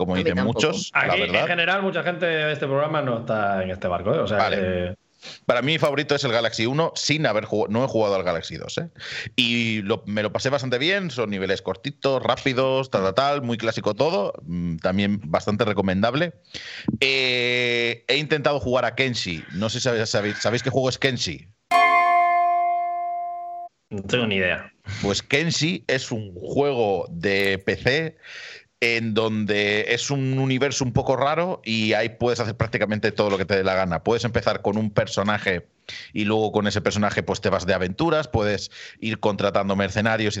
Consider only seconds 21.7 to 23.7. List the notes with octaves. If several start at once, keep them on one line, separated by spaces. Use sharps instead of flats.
F4 C#6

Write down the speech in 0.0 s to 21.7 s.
como dicen muchos. Aquí, la verdad. En general mucha gente de este programa no está en este barco. ¿eh? O sea, para mí mi favorito es el Galaxy 1 sin haber jugado, no he jugado al Galaxy 2. ¿eh? Y me lo pasé bastante bien, son niveles cortitos, rápidos, tal, tal, tal muy clásico todo, mm, también bastante recomendable. Eh, he intentado jugar a Kenshi, no sé si sabéis, ¿sabéis qué juego es Kenshi?